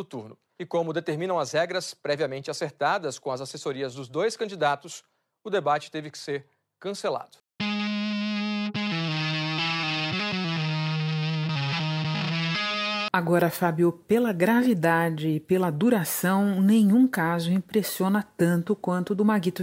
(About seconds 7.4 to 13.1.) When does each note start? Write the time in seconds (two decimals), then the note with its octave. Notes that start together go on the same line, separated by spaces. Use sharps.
7.61 G#3
8.76 G#3
8.92 E3
9.08 D#3
9.58 E3
9.83 D#3
10.13 F#3
10.19 G#3
10.32 F#3
10.44 E3
10.56 D#3
11.49 D#3
11.55 C#3
11.72 E3
11.80 D#3
12.04 D#3
12.14 G#3
12.21 F#3
12.29 E3
12.55 G#3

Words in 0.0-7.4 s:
turno. E como determinam as regras previamente acertadas com as assessorias dos dois candidatos, o debate teve que ser cancelado.